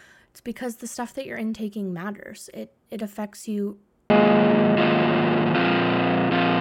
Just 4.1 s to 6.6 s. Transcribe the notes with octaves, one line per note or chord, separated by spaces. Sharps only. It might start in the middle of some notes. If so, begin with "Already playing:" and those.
Already playing: G#2 D#3 F#3 G#3 A#3 F4
G#2 D#3 F#3 A#3 F4
A#2 F3 C4 F4
A#2 F3 C4 F4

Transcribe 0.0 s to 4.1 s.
It's because the stuff that you're intaking matters. It, it affects you